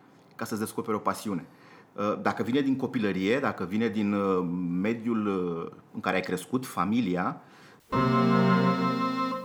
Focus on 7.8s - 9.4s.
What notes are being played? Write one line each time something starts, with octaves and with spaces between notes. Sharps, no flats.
C3 F#3 A#3 C4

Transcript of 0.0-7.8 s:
ca să-ți descoperi o pasiune. Uh, dacă vine din copilărie, dacă vine din uh, mediul uh, în care ai crescut, familia,